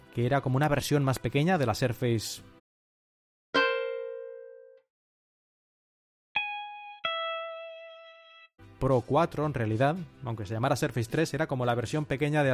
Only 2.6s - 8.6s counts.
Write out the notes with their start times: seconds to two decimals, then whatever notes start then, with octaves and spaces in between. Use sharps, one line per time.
3.54 A#4 C5 A5
6.36 G#5
7.05 E5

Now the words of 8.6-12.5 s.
Pro 4 en realidad, aunque se llamara Surface 3, era como la versión pequeña de